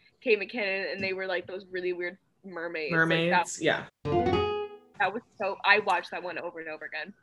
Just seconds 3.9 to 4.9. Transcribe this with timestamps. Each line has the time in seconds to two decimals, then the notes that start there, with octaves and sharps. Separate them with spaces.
4.05 D3
4.12 F4
4.19 B3
4.26 F#4
4.33 G#4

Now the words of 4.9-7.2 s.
that was so. I watched that one over and over again.